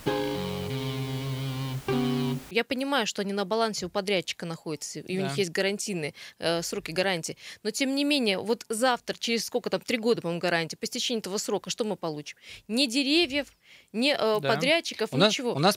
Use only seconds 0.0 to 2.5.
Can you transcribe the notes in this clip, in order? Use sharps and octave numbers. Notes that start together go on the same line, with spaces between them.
C#3 D4 G#4 C5 A#5
F#2
C3
C#3 B3 G4